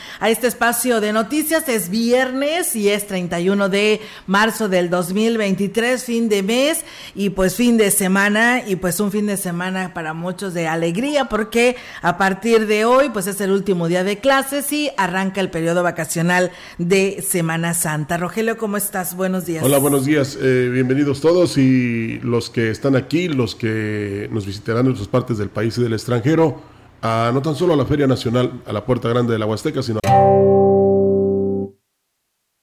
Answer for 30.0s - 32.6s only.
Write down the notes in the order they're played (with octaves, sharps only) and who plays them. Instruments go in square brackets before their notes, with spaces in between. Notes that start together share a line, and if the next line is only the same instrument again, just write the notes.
[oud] G2 C3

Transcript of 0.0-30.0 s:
a este espacio de noticias. Es viernes y es 31 de marzo del 2023, fin de mes y pues fin de semana y pues un fin de semana para muchos de alegría porque a partir de hoy pues es el último día de clases y arranca el periodo vacacional de Semana Santa. Rogelio, ¿cómo estás? Buenos días. Hola, buenos días. Eh, bienvenidos todos y los que están aquí, los que nos visitarán en otras partes del país y del extranjero, a, no tan solo a la Feria Nacional, a la Puerta Grande de la Huasteca, sino